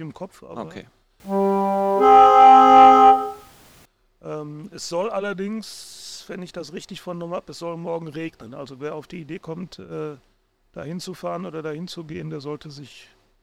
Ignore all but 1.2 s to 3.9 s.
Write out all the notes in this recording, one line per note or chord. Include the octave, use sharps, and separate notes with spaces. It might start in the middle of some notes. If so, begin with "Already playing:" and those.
G3
C4 G#4